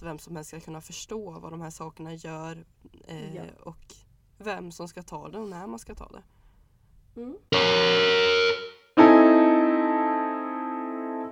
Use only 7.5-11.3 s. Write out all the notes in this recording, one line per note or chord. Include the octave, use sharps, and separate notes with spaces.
A#4 C#5
C4 D#4 E4 A4 G#5